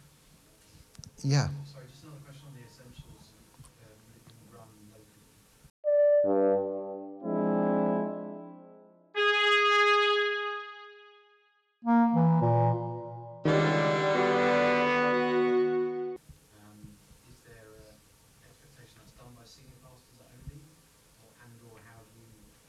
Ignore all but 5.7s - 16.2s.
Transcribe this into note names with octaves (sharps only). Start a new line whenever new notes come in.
D5
G2
F3 G#3 C4 D4 E4
G#4
A#3
E3
A#2
C#2 D3 D#3 G3
B3 F#4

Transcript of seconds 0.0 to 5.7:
Yeah. Sorry, just another question on the essentials um, that you run locally.